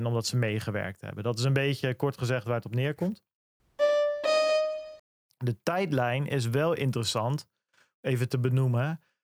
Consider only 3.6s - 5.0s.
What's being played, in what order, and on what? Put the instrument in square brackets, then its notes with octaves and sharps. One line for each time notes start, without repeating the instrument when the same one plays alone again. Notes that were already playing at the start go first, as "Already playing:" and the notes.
[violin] D5
D#5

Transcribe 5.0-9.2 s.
De tijdlijn is wel interessant. Even te benoemen